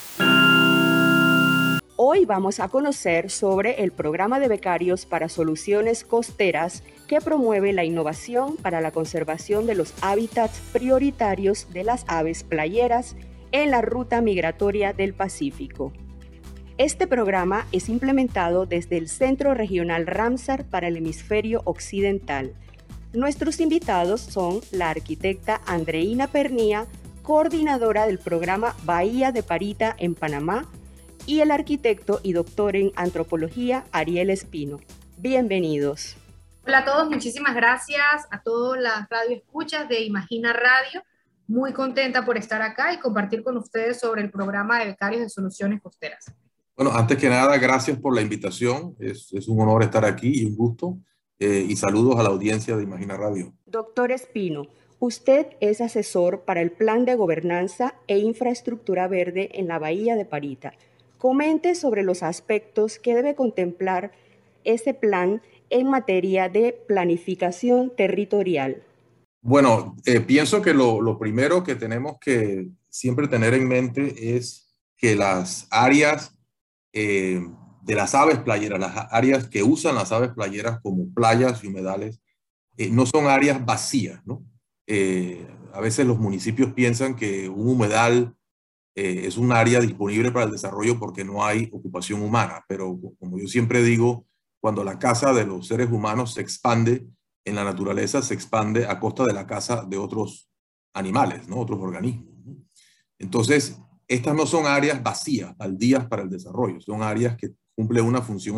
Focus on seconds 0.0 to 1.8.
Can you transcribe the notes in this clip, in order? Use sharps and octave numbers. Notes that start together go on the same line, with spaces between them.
C3 E3 G3 E4 F6 G#6 F7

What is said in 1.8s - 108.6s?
Hoy vamos a conocer sobre el programa de becarios para soluciones costeras que promueve la innovación para la conservación de los hábitats prioritarios de las aves playeras en la ruta migratoria del Pacífico. Este programa es implementado desde el Centro Regional Ramsar para el Hemisferio Occidental. Nuestros invitados son la arquitecta Andreina Pernía, coordinadora del programa Bahía de Parita en Panamá, y el arquitecto y doctor en antropología Ariel Espino. Bienvenidos. Hola a todos, muchísimas gracias a todas las radioescuchas de Imagina Radio. Muy contenta por estar acá y compartir con ustedes sobre el programa de becarios de soluciones costeras. Bueno, antes que nada, gracias por la invitación. Es, es un honor estar aquí y un gusto. Eh, y saludos a la audiencia de Imagina Radio. Doctor Espino, usted es asesor para el Plan de Gobernanza e Infraestructura Verde en la Bahía de Parita. Comente sobre los aspectos que debe contemplar ese plan en materia de planificación territorial. Bueno, eh, pienso que lo, lo primero que tenemos que siempre tener en mente es que las áreas eh, de las aves playeras, las áreas que usan las aves playeras como playas y humedales, eh, no son áreas vacías, ¿no? Eh, a veces los municipios piensan que un humedal es un área disponible para el desarrollo porque no hay ocupación humana, pero como yo siempre digo, cuando la casa de los seres humanos se expande en la naturaleza, se expande a costa de la casa de otros animales, ¿no? otros organismos. Entonces, estas no son áreas vacías, baldías para el desarrollo, son áreas que cumplen una función